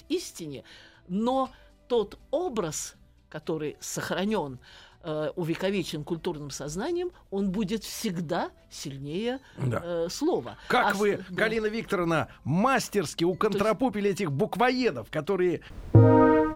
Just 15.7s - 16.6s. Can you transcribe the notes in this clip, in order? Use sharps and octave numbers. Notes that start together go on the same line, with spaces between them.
A2 C4 D#4 A#4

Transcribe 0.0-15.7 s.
истине, но тот образ, который сохранен, э, увековечен культурным сознанием, он будет всегда сильнее Да. э, слова. Как А вы, да. Галина Викторовна, мастерски уконтропупили этих буквоедов, которые